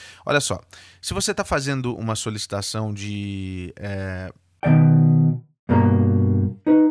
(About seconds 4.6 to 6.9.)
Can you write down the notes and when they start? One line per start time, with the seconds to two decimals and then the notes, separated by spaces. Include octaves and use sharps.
4.63 B2 D#3 D5 G5
5.69 G2 B2 A#3 A#5
6.67 D#4 B4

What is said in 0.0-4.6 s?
Olha só, se você está fazendo uma solicitação de, é,